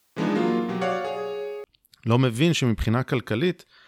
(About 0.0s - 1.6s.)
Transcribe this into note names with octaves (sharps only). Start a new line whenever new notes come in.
E3 F3 G#3 B3 D4 D#4
F#3 A#3 F4
B2 F#3 G4
F#4 C#5 D5 F5 F#5
G#4 C#5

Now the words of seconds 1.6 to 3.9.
לא מבין שמבחינה כלכלית,